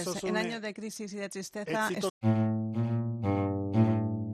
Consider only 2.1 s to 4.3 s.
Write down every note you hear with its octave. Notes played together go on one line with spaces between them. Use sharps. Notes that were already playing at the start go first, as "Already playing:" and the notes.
A2
A#2
G2
A2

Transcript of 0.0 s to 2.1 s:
eso es en años de crisis y de tristeza, estos